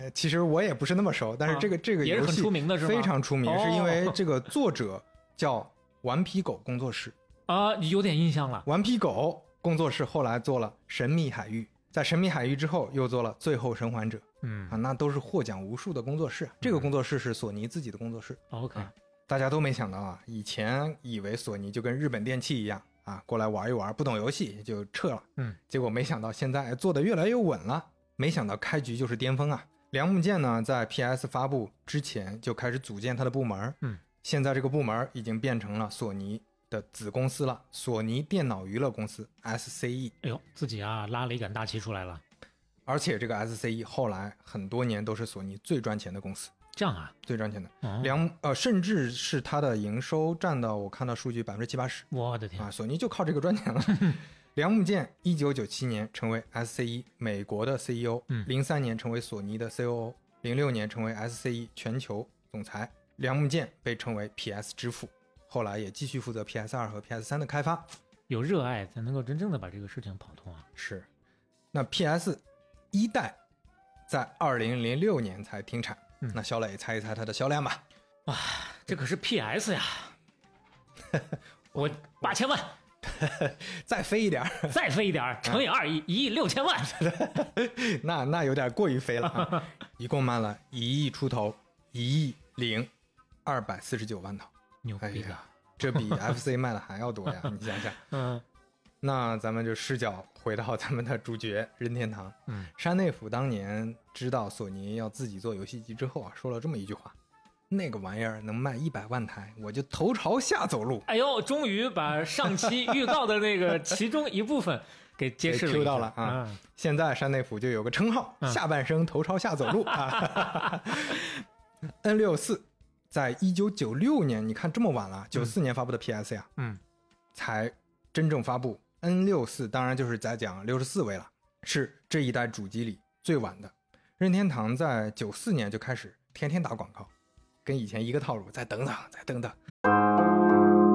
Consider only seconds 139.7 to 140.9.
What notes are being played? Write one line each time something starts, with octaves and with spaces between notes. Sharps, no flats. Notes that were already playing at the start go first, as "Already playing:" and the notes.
G#2 C5
F3
G#2